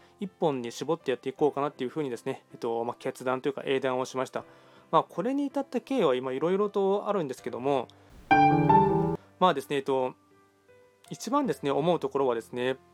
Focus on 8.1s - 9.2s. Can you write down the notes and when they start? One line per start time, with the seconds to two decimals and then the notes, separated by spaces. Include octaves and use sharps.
8.31 D3 G5
8.50 E2
8.69 G3 A5
8.89 E2